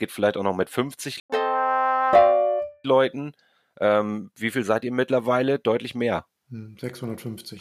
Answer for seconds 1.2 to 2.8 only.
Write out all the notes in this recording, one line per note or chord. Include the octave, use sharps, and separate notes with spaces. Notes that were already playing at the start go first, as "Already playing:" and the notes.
C4 A4 C5 D#5
F#4 D5 F5